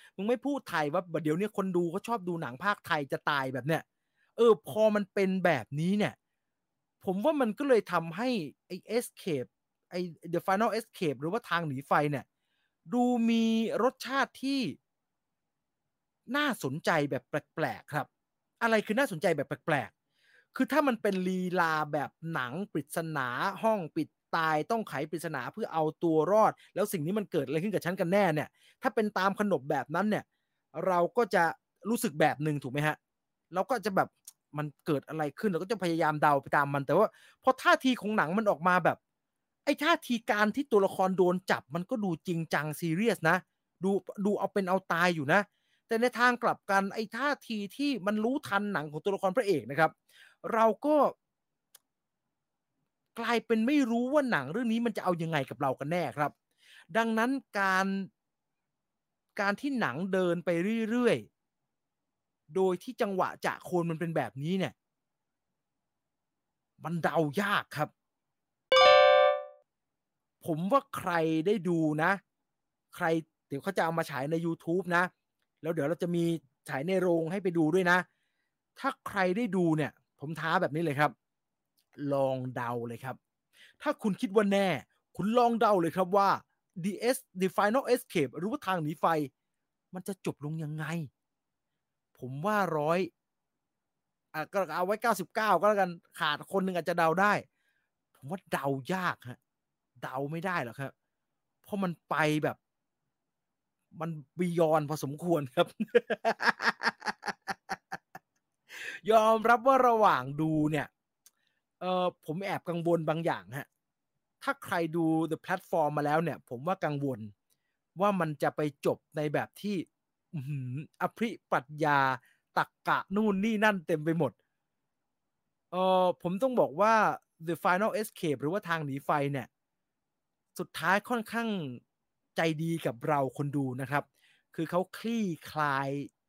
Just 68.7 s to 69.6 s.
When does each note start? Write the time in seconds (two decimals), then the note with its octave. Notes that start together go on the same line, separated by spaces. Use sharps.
68.72 C5
68.76 D6
68.81 F#5
68.85 D5